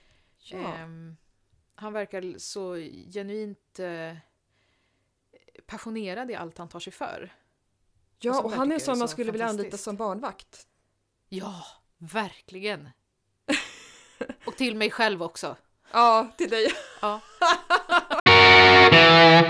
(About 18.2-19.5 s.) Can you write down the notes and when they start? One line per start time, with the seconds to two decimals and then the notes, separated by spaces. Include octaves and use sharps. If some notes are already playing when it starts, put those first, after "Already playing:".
18.27 F#4 A#4
18.92 E3